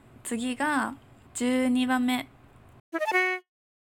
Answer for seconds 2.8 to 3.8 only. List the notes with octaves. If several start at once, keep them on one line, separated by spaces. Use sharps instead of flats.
E4
D#5
A5
F#4